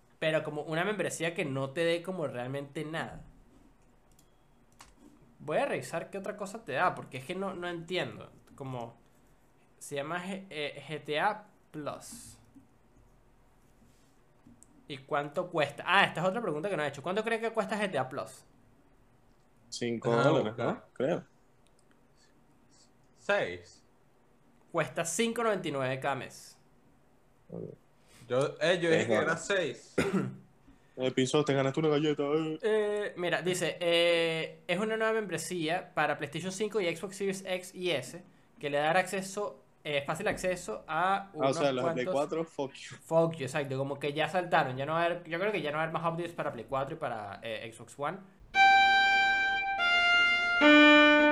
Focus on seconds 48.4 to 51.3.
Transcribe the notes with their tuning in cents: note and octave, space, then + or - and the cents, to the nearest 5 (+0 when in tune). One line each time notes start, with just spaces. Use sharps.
G5 +0
F5 +5
D4 +25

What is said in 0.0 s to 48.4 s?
Pero como una membresía que no te dé como realmente nada. Voy a revisar qué otra cosa te da, porque es que no, no entiendo. Como se llama G- eh, GTA Plus. ¿Y cuánto cuesta? Ah, esta es otra pregunta que no he hecho. ¿Cuánto cree que cuesta GTA Plus? 5 Ah, dólares. ¿no? Creo. 6. Cuesta 5.99 cada mes. Yo, eh, yo dije que era verdad. 6. El piso, te ganaste una galleta. eh. Eh, mira, dice, eh, es una nueva membresía para PlayStation 5 y Xbox Series X y S que le da acceso, eh, fácil acceso a Ah, o unos sea, los de Play cuantos 4, fuck you. Fuck you, exacto, como que ya saltaron, ya no va a haber, yo creo que ya no va a haber más updates para Play 4 y para eh, Xbox One,